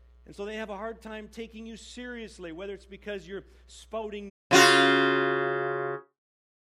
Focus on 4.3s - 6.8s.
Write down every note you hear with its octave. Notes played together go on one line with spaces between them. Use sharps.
C#3 F4 F#4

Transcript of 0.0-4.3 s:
and so they have a hard time taking you seriously, whether it's because you're spouting